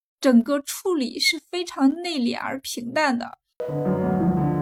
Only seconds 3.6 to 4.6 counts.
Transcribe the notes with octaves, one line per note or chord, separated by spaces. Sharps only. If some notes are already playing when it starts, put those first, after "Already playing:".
Already playing: B4 D#5
D3
F#2
D2
F3
D3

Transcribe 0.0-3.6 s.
整个处理是非常内敛而平淡的。